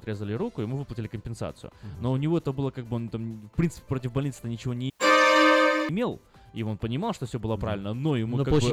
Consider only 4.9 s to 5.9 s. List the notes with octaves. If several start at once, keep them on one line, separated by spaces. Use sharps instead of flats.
D#4 C5 D5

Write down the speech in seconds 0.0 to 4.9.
отрезали руку, ему выплатили компенсацию. Но у него это было как бы, он там, в принципе, против больницы-то ничего не